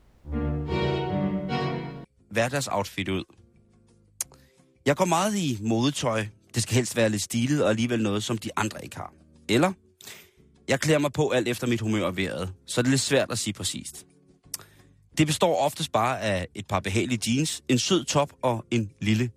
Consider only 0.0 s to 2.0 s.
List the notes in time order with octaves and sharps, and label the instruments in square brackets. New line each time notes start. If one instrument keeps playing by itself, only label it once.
[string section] D2 D3 A#3
[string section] E2 C#3 E3 G3 [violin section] F#4 A#4
[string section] G2 D3 F#3
[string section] C#3 E3 A#3 [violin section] F#4 A#4